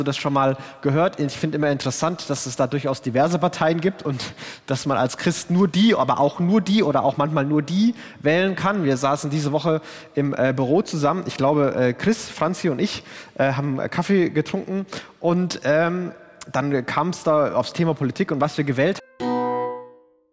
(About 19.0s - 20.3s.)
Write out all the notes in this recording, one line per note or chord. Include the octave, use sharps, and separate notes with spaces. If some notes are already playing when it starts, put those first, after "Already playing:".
Already playing: C5
B2 B3 D#4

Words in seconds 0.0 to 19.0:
das schon mal gehört. Ich finde immer interessant, dass es da durchaus diverse Parteien gibt und dass man als Christ nur die, aber auch nur die oder auch manchmal nur die wählen kann. Wir saßen diese Woche im äh, Büro zusammen. Ich glaube, äh, Chris, Franzi und ich äh, haben Kaffee getrunken und ähm, dann kam es da aufs Thema Politik und was wir gewählt